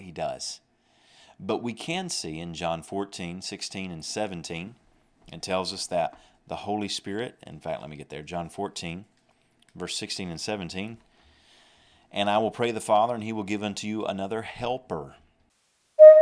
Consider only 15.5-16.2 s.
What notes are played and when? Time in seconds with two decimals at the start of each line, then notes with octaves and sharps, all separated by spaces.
16.00 D#5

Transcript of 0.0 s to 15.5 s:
He does. But we can see in John 14, 16, and 17, it tells us that the Holy Spirit, in fact, let me get there, John 14, verse 16 and 17, and I will pray the Father, and He will give unto you another helper,